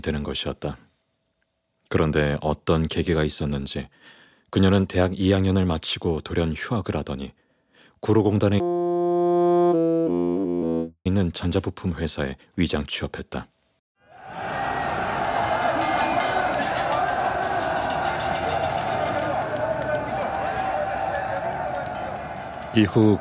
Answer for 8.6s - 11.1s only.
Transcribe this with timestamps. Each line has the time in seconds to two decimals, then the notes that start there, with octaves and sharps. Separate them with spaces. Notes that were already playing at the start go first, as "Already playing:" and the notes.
Already playing: F3
9.73 E3
10.08 F2
10.37 G2
10.45 F2
10.62 E2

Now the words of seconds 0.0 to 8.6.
되는 것이었다. 그런데 어떤 계기가 있었는지 그녀는 대학 2학년을 마치고 돌연 휴학을 하더니 구로공단에